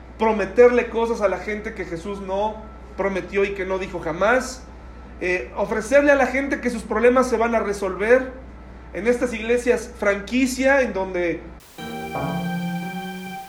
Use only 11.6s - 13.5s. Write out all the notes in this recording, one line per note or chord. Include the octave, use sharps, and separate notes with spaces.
D#2 E3 A#3 G5
D2 C#3 F3
F#3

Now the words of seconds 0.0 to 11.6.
prometerle cosas a la gente que Jesús no prometió y que no dijo jamás. Eh, ofrecerle a la gente que sus problemas se van a resolver. En estas iglesias franquicia, en donde